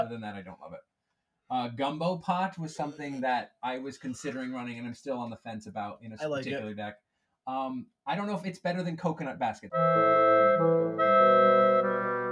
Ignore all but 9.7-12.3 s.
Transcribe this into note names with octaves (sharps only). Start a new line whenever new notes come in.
E3 C5 E5
A2
A2
G3
E3
A2
G3 C5 E5
B2
G3
B2
G3
B2